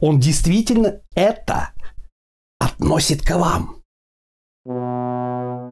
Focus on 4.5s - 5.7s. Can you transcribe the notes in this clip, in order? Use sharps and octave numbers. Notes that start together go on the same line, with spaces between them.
B2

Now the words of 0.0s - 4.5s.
Он действительно это относит к вам.